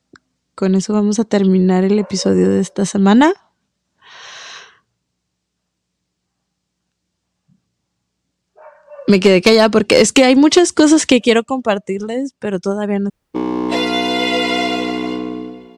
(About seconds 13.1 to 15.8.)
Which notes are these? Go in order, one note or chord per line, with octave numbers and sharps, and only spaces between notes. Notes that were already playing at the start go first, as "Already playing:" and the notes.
B1
B4 F5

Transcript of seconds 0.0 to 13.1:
con eso vamos a terminar el episodio de esta semana. Me quedé callada porque es que hay muchas cosas que quiero compartirles, pero todavía no